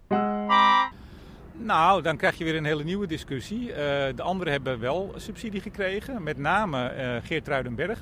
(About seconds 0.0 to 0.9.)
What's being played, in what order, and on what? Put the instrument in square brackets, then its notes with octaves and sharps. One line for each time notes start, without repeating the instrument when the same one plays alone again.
[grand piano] G#3 F#5 E6
[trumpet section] C4 A#5 B5 [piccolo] D6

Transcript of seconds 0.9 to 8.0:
Nou, dan krijg je weer een hele nieuwe discussie. Uh, de anderen hebben wel subsidie gekregen. Met name uh, Geert Ruidenberg.